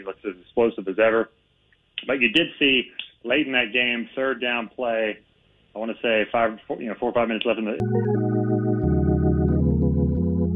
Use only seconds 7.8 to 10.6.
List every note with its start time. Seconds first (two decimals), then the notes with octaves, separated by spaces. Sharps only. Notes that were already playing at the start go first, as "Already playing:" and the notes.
Already playing: A#2 G#3 F#4
7.95 A#4
8.05 G#4
8.14 D#4 F#4
8.82 D#2 C#3 F3 G#3
9.48 B3 D#4
9.60 B3
9.71 A#3
9.82 B3
10.15 F2 F3 G#3